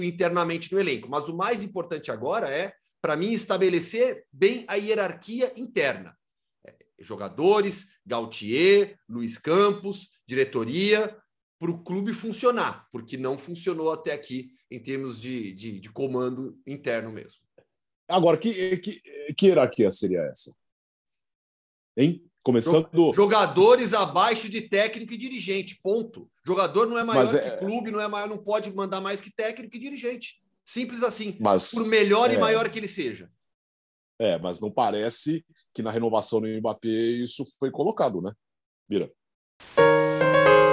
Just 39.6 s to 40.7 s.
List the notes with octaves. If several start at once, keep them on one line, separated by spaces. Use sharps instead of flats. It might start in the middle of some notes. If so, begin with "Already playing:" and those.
D#3 A#4 C#5
D#3 C5
C#5
G#4 C5